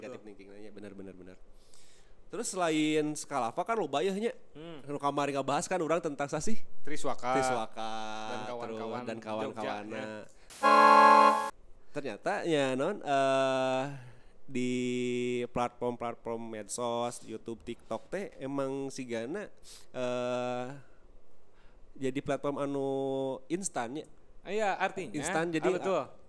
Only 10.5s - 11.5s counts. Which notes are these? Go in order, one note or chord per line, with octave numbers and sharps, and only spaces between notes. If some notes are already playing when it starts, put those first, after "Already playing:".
A3 D4 C5 C#5 G#5 F6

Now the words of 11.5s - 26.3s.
ternyata ya non eh di platform-platform medsos, YouTube, TikTok teh emang si Gana eh jadi platform anu instan ya. Iya, artinya Instan jadi ah, betul.